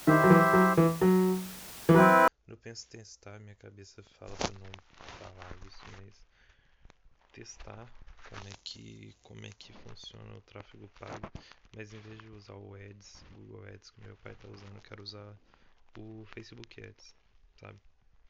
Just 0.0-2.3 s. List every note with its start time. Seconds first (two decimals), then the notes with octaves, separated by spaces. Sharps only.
0.07 D#3 E4 G4 C5 E5
0.24 F#3
0.30 E3
0.53 F#3
0.77 E3
1.01 F#3
1.89 E3
1.95 F#3 C4 E4 B4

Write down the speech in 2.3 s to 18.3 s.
Quando eu penso testar, minha cabeça fala para não falar isso, mas testar como é que como é que funciona o tráfego pago, mas em vez de usar o Ads, Google Ads que meu pai está usando, eu quero usar o Facebook Ads, sabe?